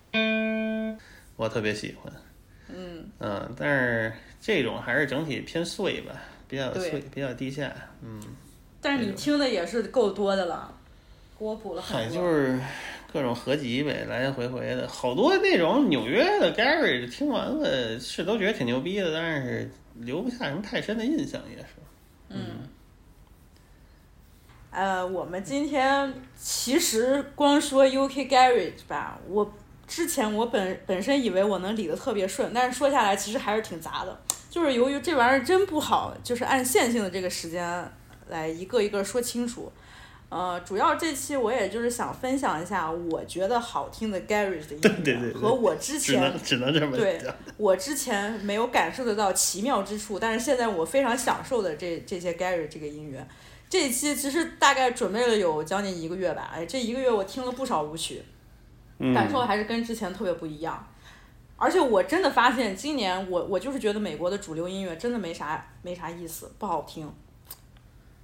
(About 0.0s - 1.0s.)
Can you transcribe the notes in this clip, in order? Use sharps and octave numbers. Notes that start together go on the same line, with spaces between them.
A3